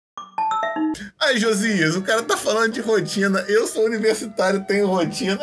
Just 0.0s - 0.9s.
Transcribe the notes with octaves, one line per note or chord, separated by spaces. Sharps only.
D6
A5
E6
E5
D#4